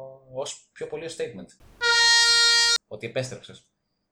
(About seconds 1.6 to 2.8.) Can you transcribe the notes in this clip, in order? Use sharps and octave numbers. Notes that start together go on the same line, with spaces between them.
A#4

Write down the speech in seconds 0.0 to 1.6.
ως πιο πολύ ως statement.